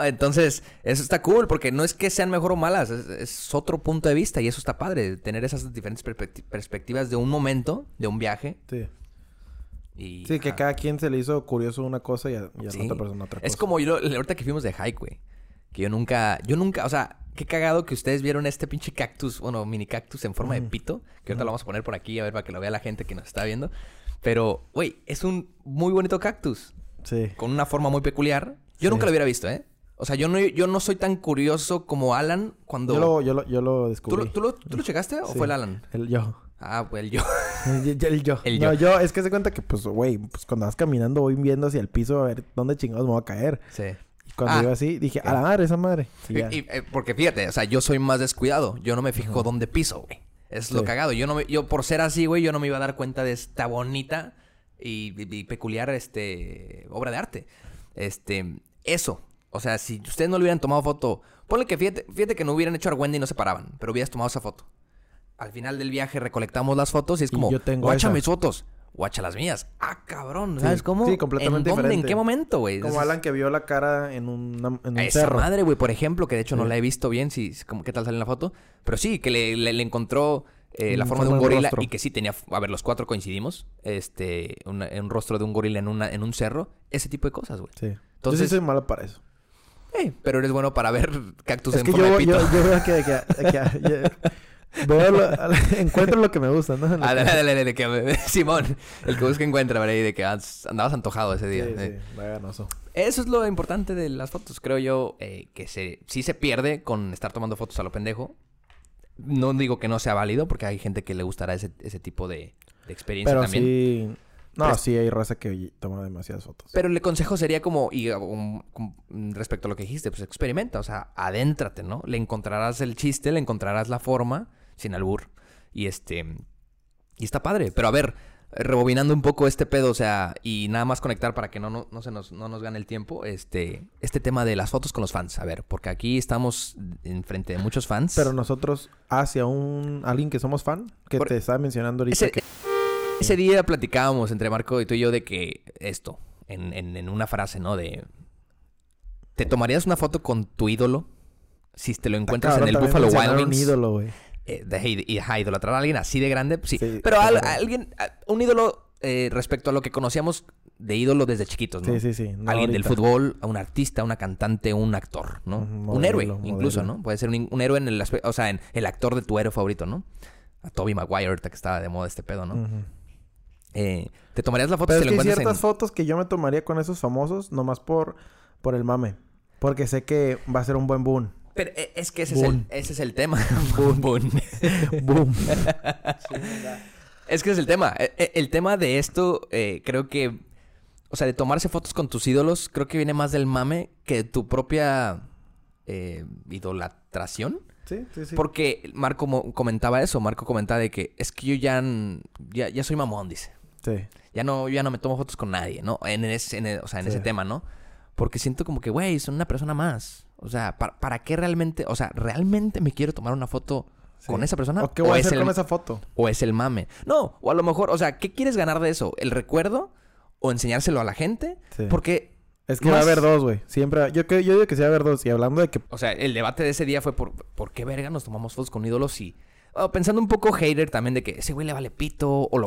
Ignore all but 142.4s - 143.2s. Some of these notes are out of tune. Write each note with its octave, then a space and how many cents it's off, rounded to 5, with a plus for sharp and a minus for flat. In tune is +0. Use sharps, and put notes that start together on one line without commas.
G4 +20 A#4 +0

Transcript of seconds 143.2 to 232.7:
ese día platicábamos entre Marco y tú y yo de que esto, en, en- en una frase, ¿no? De. ¿Te tomarías una foto con tu ídolo? Si te lo encuentras en el Buffalo Wild Wings. un ídolo, güey. Eh, de, idolatrar a alguien así de grande, pues sí. Sí, Pero al- alguien, a- un ídolo eh, respecto a lo que conocíamos de ídolo desde chiquitos, ¿no? Sí, sí, sí, no alguien del fútbol, un artista, una cantante, un actor, ¿no? Un héroe, modelo. incluso, ¿no? Puede ser un, un héroe en el aspecto, o sea, en el actor de tu héroe favorito, ¿no? A Toby Maguire, ahorita que estaba de moda este pedo, ¿no? Ujú. Eh, ¿Te tomarías la foto Pero si es que hay ciertas en... fotos que yo me tomaría con esos famosos nomás por, por el mame. Porque sé que va a ser un buen boom. Pero eh, es que ese es, el, ese es el tema. Boom, boom. boom. es que es el tema. Eh, eh, El tema de esto, eh, creo que... O sea, de tomarse fotos con tus ídolos, creo que viene más del mame que de tu propia eh, idolatración. Sí, sí, sí. Porque Marco comentaba eso. Marco comentaba de que es que yo ya, ya, ya soy mamón, dice. Sí. Ya no, yo ya no me tomo fotos con nadie, ¿no? En ese, en el- o sea, en Sí. ese tema, ¿no? Porque siento como que, güey, son una persona más. O sea, ¿para, para qué realmente? O sea, ¿realmente me quiero tomar una foto Sí. con esa persona? ¿O qué voy a hacer el- con esa foto? ¿O es el mame? No, o a lo mejor, o sea, ¿qué quieres ganar de eso? ¿El recuerdo? ¿O enseñárselo a la gente? Sí. Porque... Es que va a haber dos, güey. Siempre... Yo, yo digo que sí va a haber dos. Y hablando de que... O sea, el debate de ese día fue por, ¿por qué verga nos tomamos fotos con ídolos y... oh, pensando un poco hater también de que ese güey le vale pito o lo